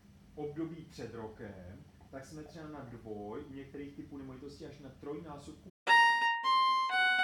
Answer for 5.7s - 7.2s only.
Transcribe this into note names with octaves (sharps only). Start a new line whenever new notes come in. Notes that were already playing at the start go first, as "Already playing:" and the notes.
A#5
C6
F#5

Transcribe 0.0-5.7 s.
období před rokem, tak jsme třeba na dvoj, u některých typů nemovitostí až na trojnásobku